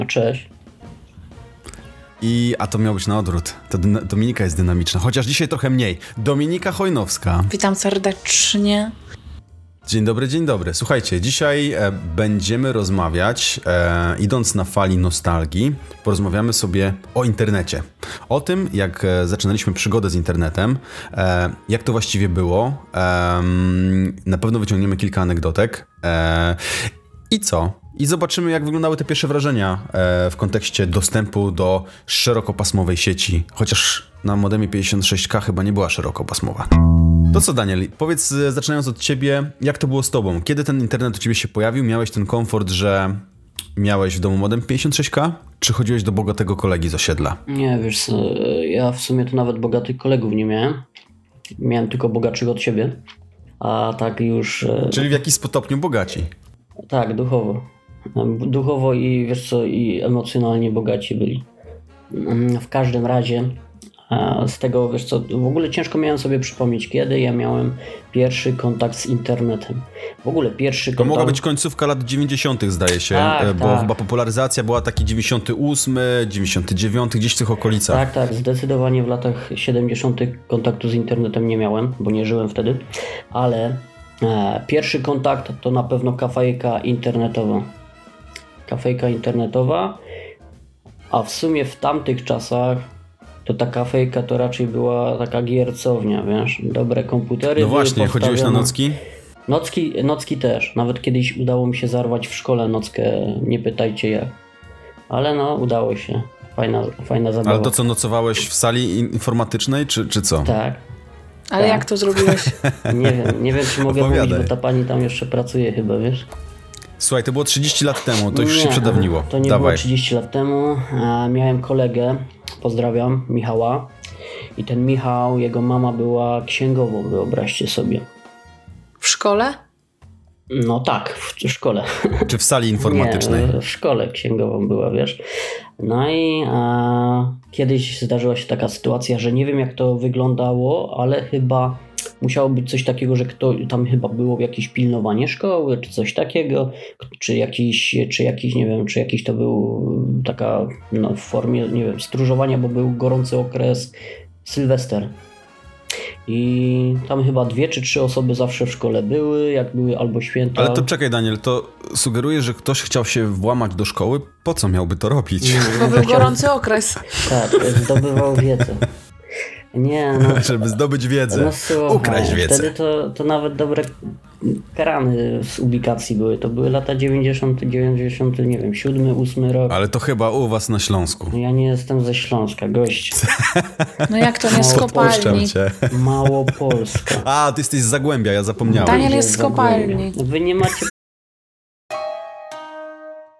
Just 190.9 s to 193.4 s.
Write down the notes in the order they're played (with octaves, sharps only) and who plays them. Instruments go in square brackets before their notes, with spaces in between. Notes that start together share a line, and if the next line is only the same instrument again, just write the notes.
[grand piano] D#5 G5 C#6 [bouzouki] E5 G#5
[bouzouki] D#4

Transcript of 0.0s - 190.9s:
cześć. I, a to miał być na odwrót. To Dominika jest dynamiczna, chociaż dzisiaj trochę mniej. Dominika Chojnowska. Witam serdecznie. Dzień dobry, dzień dobry. Słuchajcie, dzisiaj e, będziemy rozmawiać, e, idąc na fali nostalgii, porozmawiamy sobie o internecie. O tym, jak e, zaczynaliśmy przygodę z internetem, e, jak to właściwie było. Na pewno wyciągniemy kilka anegdotek. E, I co? I zobaczymy, jak wyglądały te pierwsze wrażenia e, w kontekście dostępu do szerokopasmowej sieci. Chociaż na modemie 56K chyba nie była szerokopasmowa. To co, Daniel, powiedz, e, zaczynając od ciebie, jak to było z tobą? Kiedy ten internet u ciebie się pojawił? Miałeś ten komfort, że miałeś w domu modem 56K? Czy chodziłeś do bogatego kolegi z osiedla? Nie, wiesz co, ja w sumie to nawet bogatych kolegów nie miałem. Miałem tylko bogatszych od siebie. A tak już, e, Czyli w jakiś stopniu bogaci? tak, duchowo. Duchowo i wiesz co, i emocjonalnie bogaci byli. Mm, W każdym razie e, z tego, wiesz co, w ogóle ciężko miałem sobie przypomnieć, kiedy ja miałem pierwszy kontakt z internetem. W ogóle pierwszy To kontakt... mogła być końcówka lat 90., zdaje się, Tak, bo tak. chyba popularyzacja była taki 98, 99, gdzieś w tych okolicach. Tak, tak, zdecydowanie w latach 70. kontaktu z internetem nie miałem, bo nie żyłem wtedy, ale e, pierwszy kontakt to na pewno kafejka internetowa. Kafejka internetowa, a w sumie w tamtych czasach to ta kafejka to raczej była taka giercownia, wiesz, dobre komputery. No były właśnie, chodziłeś na nocki? Nocki, nocki też, nawet kiedyś udało mi się zarwać w szkole nockę, nie pytajcie jak. Ale no, udało się. Fajna, fajna zabawa. Ale to co, nocowałeś w sali informatycznej, czy, czy co? Tak. Ale Tak. jak to zrobiłeś? Nie wiem, nie wiem czy mogę Opowiadaj. mówić, bo ta pani tam jeszcze pracuje chyba, wiesz? Słuchaj, to było 30 lat temu, to już nie, się przedawniło. To nie Dawaj. było 30 lat temu. A miałem kolegę, pozdrawiam, Michała. I ten Michał, jego mama była księgową, wyobraźcie sobie. W szkole? No tak, w szkole. Czy w sali informatycznej? Nie, w szkole księgową była, wiesz. No i a, kiedyś zdarzyła się taka sytuacja, że nie wiem jak to wyglądało, ale chyba musiało być coś takiego, że kto, tam chyba było jakieś pilnowanie szkoły, czy coś takiego, czy jakiś, czy jakiś, nie wiem, czy jakiś to był taka no, w formie, nie wiem, stróżowania, bo był gorący okres Sylwester. I tam chyba dwie czy trzy osoby zawsze w szkole były, jak były albo święta. Ale to czekaj, Daniel, to sugeruje, że ktoś chciał się włamać do szkoły? Po co miałby to robić? Bo był gorący okres. Tak, zdobywał wiedzę. Nie, no. Żeby zdobyć wiedzę, no słuchaj, ukraść wiedzę. Wtedy to, to nawet dobre krany z ubikacji były. To były lata 90, 90, nie wiem, 7, 8 rok. Ale to chyba u was na Śląsku. Ja nie jestem ze Śląska, gość. No jak to nie z kopalni? cię. Małopolska. A, ty jesteś z Zagłębia, ja zapomniałem. Daniel jest z kopalni. Wy nie macie